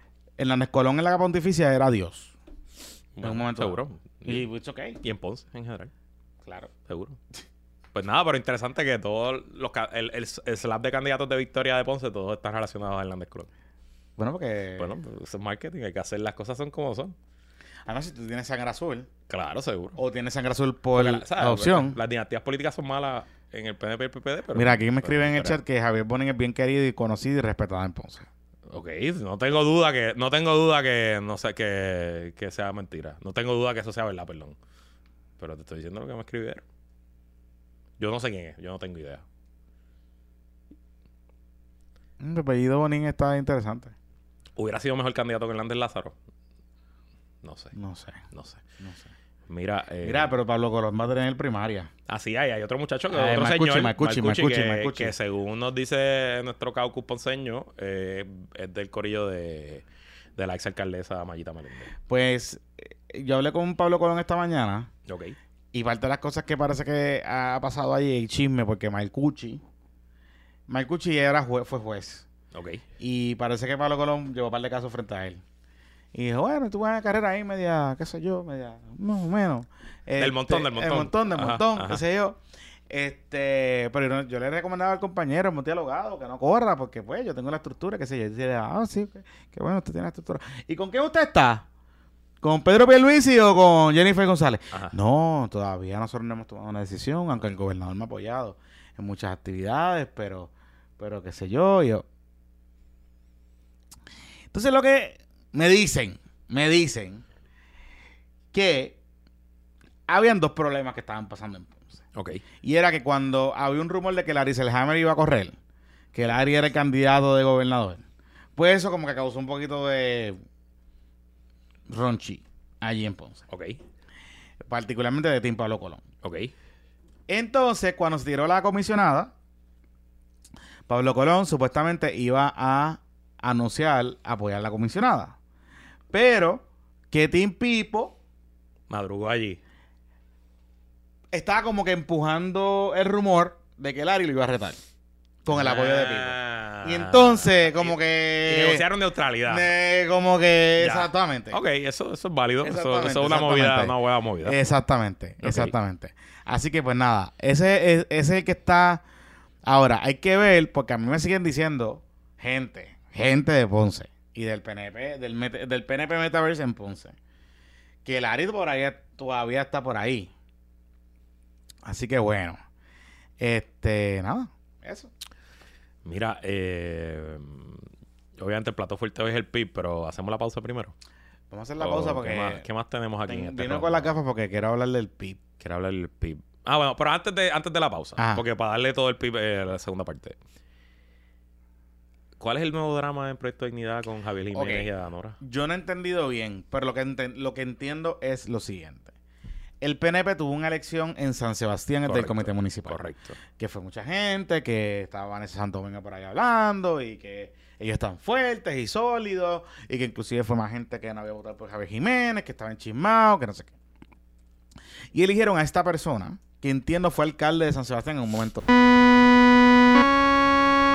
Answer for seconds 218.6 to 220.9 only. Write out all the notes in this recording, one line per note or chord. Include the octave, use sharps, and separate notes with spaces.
B3
C#4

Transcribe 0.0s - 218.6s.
Hernández Colón en la pontificia era Dios. Bueno, un momento Seguro. Y Y, it's okay. y en Ponce, en general. Claro. Seguro. Pues nada, pero interesante que todos los... El, el, el slab de candidatos de victoria de Ponce, todos están relacionados a Hernández Colón. Bueno, porque. Bueno, pues, eso es marketing. Hay que hacer las cosas son como son. Además, si tú tienes sangre azul, Claro, seguro. o tienes sangre azul por la- ¿sabes? adopción. Las dinastías políticas son malas en el PNP y el PPD, pero... Mira, aquí me escriben en el chat que Javier Bonin es bien querido y conocido y respetado en Ponce. Ok, no tengo duda que... No tengo duda que... No sé, que, que sea mentira. No tengo duda que eso sea verdad, perdón. Pero te estoy diciendo lo que me escribieron. Yo no sé quién es. Yo no tengo idea. Mm, El apellido Bonin está interesante. ¿Hubiera sido mejor candidato que Hernández Lázaro? No sé. No sé, No sé. no sé. Mira... eh, Mira, pero Pablo Colón va a tener primaria. Así hay, hay otro muchacho que Ah, otro Marcucci, señor, Marcucci, Marcucci, que, que según nos dice nuestro caucus ponceño, eh, es del corillo de, de la exalcaldesa Mayita Meléndez. Pues eh, yo hablé con Pablo Colón esta mañana Ok. Y parte de las cosas que parece que ha pasado ahí es chisme porque Marcucci, Marcucci era jue- fue juez. Ok. Y parece que Pablo Colón llevó un par de casos frente a él. Y dijo, bueno, tuve una carrera ahí media, qué sé yo, media, más o menos. Del montón, del montón. Del montón, del Ajá, montón, ajá. qué sé yo. Este, pero yo, yo le recomendaba al compañero, el multialogado, que no corra, porque pues yo tengo la estructura, qué sé yo. Y decía, ah, sí, qué, qué bueno, usted tiene la estructura. ¿Y con quién usted está? ¿Con Pedro Pierluisi o con Jennifer González? Ajá. No, todavía nosotros no hemos tomado una decisión, aunque el gobernador me ha apoyado en muchas actividades, pero, pero qué sé yo, yo. Entonces lo que me dicen, me dicen que habían dos problemas que estaban pasando en Ponce. Ok. Y era que cuando había un rumor de que Larry Selhammer iba a correr, que Larry era el candidato de gobernador, pues eso como que causó un poquito de ronchi allí en Ponce. Ok. Particularmente de Tim Pablo Colón. Ok. Entonces, cuando se tiró la comisionada, Pablo Colón supuestamente iba a anunciar apoyar la comisionada. Pero que Tim Pipo Madrugó allí. estaba como que empujando el rumor de que Larry lo iba a retar con el apoyo de Pipo. Ah. Y entonces, como Y que. negociaron neutralidad. ne- como que. Ya. Exactamente. Ok, eso, eso es válido. Eso, es una movida, una buena movida. Exactamente, exactamente. Así que pues nada, ese es, ese es el que está. Ahora, hay que ver, porque a mí me siguen diciendo gente, gente de Ponce y del PNP, del, del PNP Metaverse en Ponce, que el Arid por ahí todavía está por ahí. Así que bueno, este, nada, eso. Mira, eh, obviamente el plato fuerte hoy es el PIB, pero hacemos la pausa primero. Vamos a hacer la O, pausa ¿qué porque más, qué más tenemos aquí en este vino con las gafas porque quiero hablar del PIB. Quiero hablar del PIB. Ah, bueno, pero antes de, antes de la pausa, Ajá. porque para darle todo el PIB eh, a la segunda parte. ¿Cuál es el nuevo drama en Proyecto Dignidad con Javier Jiménez Ok. y Adanora? Yo no he entendido bien, pero lo que, lo que entiendo es lo siguiente. El PNP tuvo una elección en San Sebastián del Correcto, Comité Municipal. Correcto. Que fue mucha gente, que estaba Vanessa Santo Domingo por ahí hablando y que ellos están fuertes y sólidos y que inclusive fue más gente que no había votado por Javier Jiménez, que estaba enchismado, que no sé qué. Y eligieron a esta persona, que entiendo fue alcalde de San Sebastián en un momento